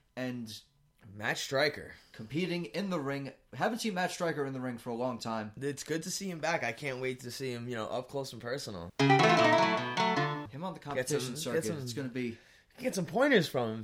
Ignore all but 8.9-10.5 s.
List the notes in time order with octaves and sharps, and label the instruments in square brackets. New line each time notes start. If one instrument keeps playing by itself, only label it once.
[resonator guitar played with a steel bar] C#3 G#4
G4
E3 F#4
A3
F4
A#2 E4
D#4
E4
F#3 A3
B2
F#3 A3
D3 F4